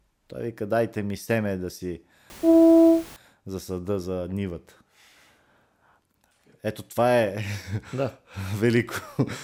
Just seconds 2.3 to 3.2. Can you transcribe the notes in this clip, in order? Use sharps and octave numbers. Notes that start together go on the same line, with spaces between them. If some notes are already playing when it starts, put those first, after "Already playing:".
E4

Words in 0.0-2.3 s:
Той вика, дайте ми семе да си